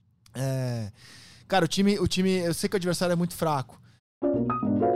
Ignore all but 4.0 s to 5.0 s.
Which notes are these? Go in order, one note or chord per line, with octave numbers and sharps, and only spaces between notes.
C#4 F4 D5
B1 A#3
D#6
G#2 B2 D4
F4 F#4 A4 B4 C#5 F5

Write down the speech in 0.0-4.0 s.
É... Cara, o time, o time, eu sei que o adversário é muito fraco,